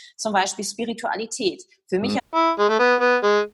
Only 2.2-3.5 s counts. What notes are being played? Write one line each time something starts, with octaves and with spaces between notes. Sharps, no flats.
E4
G#3
A3
B3
B3
G#3